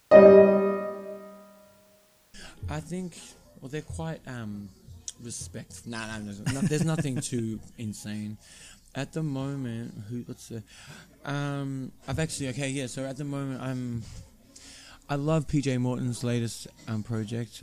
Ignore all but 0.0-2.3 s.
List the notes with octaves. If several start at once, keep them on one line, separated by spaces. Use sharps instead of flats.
G3 D#5